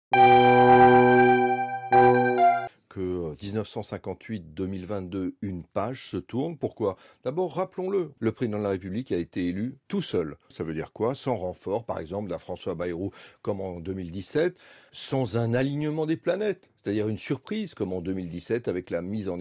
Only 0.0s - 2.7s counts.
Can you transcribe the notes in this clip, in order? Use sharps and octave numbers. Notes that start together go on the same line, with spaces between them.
B2 G5
B2 G5
G5
F5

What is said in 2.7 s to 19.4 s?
que 1958-2022, euh, une page se tourne. Pourquoi? D'abord, rappelons-le, le président de la République a été élu tout seul. Ça veut dire quoi? Sans renfort, par exemple, d'un François Bayrou comme en 2017, sans un alignement des planètes, c'est-à-dire une surprise comme en 2017 avec la mise en